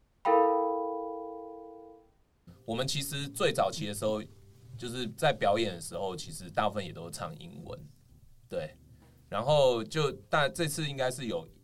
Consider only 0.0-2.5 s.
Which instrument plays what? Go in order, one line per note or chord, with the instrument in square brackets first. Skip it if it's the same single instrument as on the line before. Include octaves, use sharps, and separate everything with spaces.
[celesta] E4 A4 A#4 F5 G5 B5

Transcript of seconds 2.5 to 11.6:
我们其实最早期的时候，就是在表演的时候，其实大部分也都唱英文。对，然后就但这次应该是有